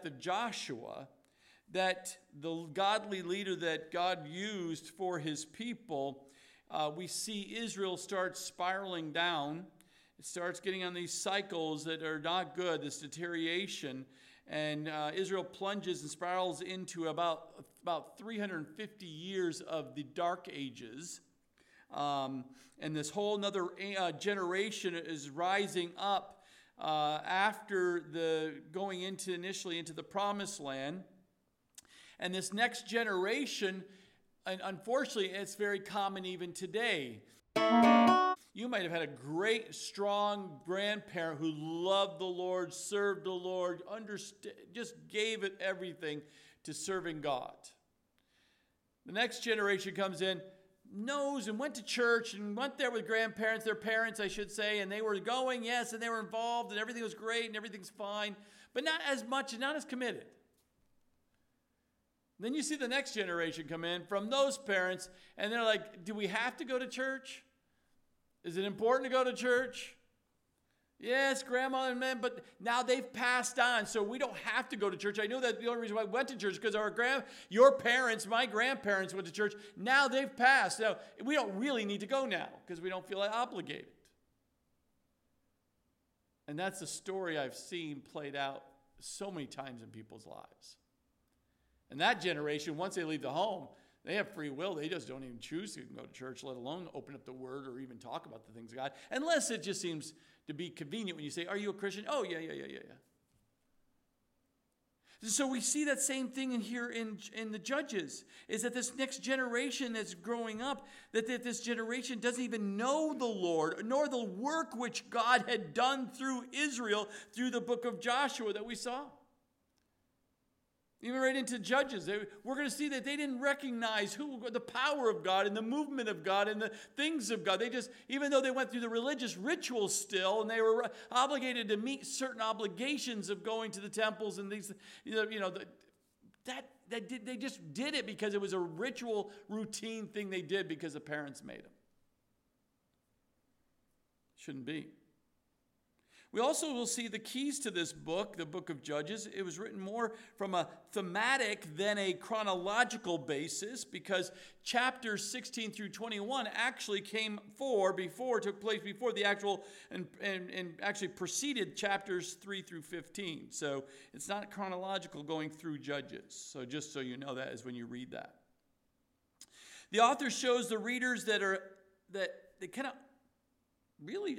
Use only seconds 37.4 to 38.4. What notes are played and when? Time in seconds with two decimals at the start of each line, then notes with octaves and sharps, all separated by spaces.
37.56 A3 E4
37.70 A#3
37.82 G#3 C#4 D4
38.07 F#4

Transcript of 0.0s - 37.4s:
of Joshua, that the godly leader that God used for his people uh, we see Israel start spiraling down. It starts getting on these cycles that are not good, this deterioration. And uh, Israel plunges and spirals into about, about 350 years of the Dark Ages. Um, and this whole another uh, generation is rising up uh, after the going into initially into the promised land. And this next generation and unfortunately, it's very common even today.